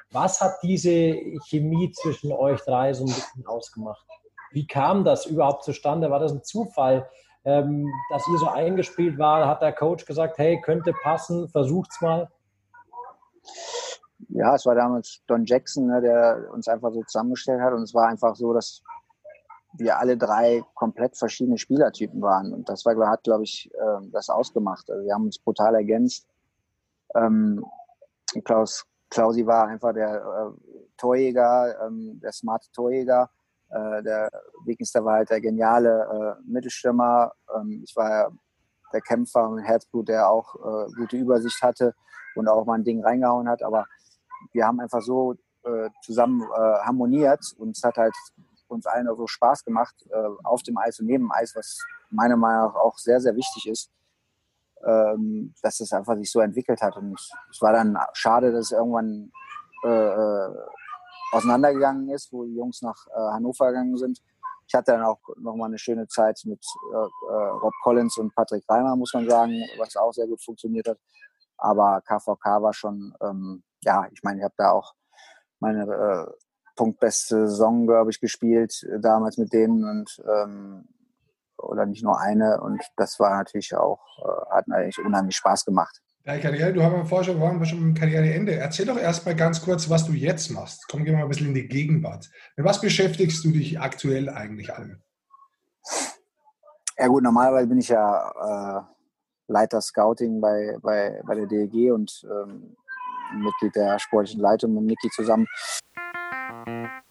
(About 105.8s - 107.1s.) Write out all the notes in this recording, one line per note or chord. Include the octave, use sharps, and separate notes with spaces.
F4
F4
C4
A#2
A#2
C4